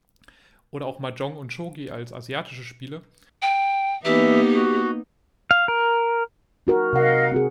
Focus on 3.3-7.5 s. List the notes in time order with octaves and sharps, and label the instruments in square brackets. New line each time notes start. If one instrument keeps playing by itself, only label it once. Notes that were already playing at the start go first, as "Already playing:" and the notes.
[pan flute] G5
[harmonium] E3 E5 [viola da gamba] A#3 B3 D#4 [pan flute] G4
[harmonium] F#4
[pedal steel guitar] F5
A#4
[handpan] D#4 F#4 A#4
[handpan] C3 F#5 [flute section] A#4 D#5 F5
[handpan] C4 F#4 G#4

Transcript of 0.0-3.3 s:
Oder auch Mahjong und Shogi als asiatische Spiele.